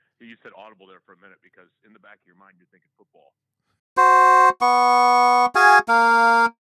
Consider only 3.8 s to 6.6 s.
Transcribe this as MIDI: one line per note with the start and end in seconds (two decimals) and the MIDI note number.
3.97 4.49 66
3.97 4.49 72
4.61 5.46 59
4.61 5.46 85
5.55 5.79 66
5.55 5.79 68
5.55 5.79 77
5.55 5.79 80
5.88 6.46 58
5.88 6.46 77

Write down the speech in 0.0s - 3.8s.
You said audible there for a minute because in the back of your mind you're thinking football.